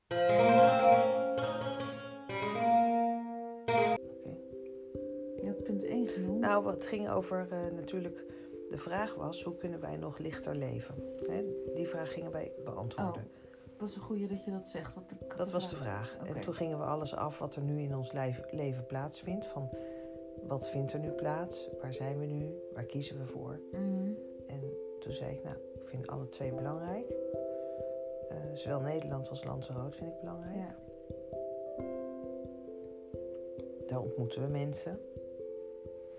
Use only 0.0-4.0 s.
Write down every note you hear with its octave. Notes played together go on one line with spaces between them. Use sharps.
F3
G#3
A#3
C4
C#4
C4
A#3
C#4
C#4
D#4
C#4
C#4
G3
G#3
A#3
A#3
G#3